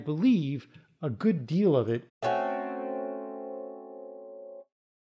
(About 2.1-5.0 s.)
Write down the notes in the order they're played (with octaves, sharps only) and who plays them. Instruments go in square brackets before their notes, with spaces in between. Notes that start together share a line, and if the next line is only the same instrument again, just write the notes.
[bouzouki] A3 C4 C#4 F#4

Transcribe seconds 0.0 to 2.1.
believe a good deal of it